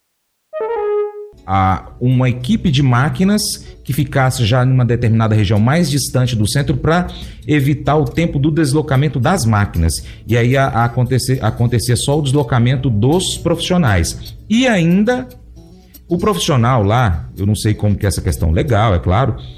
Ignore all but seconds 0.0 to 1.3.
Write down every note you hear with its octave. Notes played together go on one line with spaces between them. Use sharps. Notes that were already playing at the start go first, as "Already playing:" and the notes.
D#5
A4
A#4
G#4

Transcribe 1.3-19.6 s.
a, uma equipe de máquinas que ficasse já numa determinada região mais distante do centro para evitar o tempo do deslocamento das máquinas. E aí a, a acontecer, acontecia só o deslocamento dos profissionais. E ainda o profissional lá, eu não sei como que é essa questão legal, é claro,